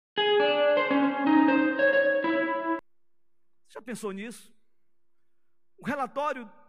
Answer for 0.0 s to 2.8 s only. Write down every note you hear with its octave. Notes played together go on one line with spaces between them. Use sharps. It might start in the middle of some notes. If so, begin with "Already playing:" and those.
G#4
D4
C5
C#4
D#4
C5
C#5
C#5
E4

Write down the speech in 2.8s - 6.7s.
Você já pensou nisso? O relatório